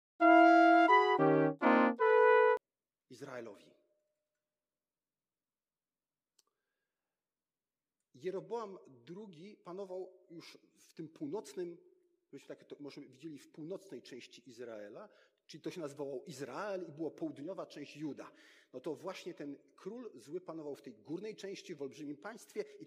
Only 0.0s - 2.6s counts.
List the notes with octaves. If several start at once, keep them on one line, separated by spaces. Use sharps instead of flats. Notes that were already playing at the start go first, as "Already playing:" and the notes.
E4 F5
F#4 G#4 B5
D#3 C#4 G4
A#3 C4 D4 D#4 F4
A4 B4